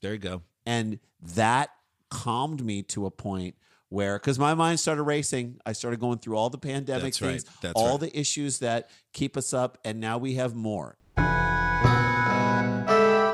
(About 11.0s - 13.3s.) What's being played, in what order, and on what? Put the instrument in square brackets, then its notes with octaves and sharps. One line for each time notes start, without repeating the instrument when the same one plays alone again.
[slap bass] F1 E3 D4 [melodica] B4 F#5 G#5
[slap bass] A#2 [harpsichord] B3 C4 D#6
[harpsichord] C2 B2
[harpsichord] D3 G#3 A4 [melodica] G4 G5 B5 [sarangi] E5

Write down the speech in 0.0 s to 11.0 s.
there you go. And that calmed me to a point where, because my mind started racing, I started going through all the pandemic That's right. things, That's all right. the issues that keep us up. And now we have more.